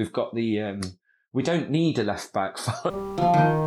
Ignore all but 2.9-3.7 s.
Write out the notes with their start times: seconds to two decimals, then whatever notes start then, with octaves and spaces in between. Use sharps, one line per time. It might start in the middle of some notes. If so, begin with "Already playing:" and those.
Already playing: G3
3.18 F3
3.34 D#3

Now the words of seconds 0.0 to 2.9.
We've got the, um, we don't need a left back.